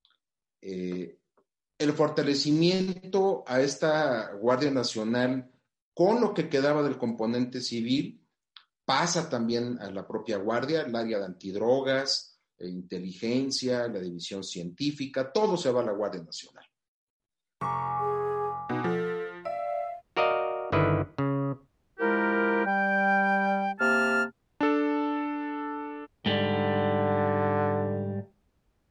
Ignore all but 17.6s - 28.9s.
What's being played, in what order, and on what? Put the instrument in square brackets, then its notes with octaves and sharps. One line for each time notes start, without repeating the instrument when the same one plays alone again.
[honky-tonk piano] F1 C#6 [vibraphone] G#5 D6 [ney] A#5
[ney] G#4
[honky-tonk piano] B2 [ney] D#4
[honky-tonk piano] F3 [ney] A4
[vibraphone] D5 [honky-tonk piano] E5 [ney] F5
[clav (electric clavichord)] F#4 A#4 D5 D#5 F5
G1 D3 D#3 E4 B4
C#3
[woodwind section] F3 G#3 E4 G4 A#4
G3 G5
C3 A#3 G4 A5 F6
[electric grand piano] D4 A4
[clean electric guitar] G#2 G3 [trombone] D3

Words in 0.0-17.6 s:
Eh, el fortalecimiento a esta Guardia Nacional con lo que quedaba del componente civil pasa también a la propia Guardia, el área de antidrogas, eh, inteligencia, la división científica, todo se va a la Guardia Nacional.